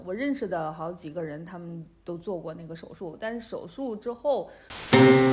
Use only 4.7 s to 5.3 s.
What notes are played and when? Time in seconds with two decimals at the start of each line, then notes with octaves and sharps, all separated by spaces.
4.93 C3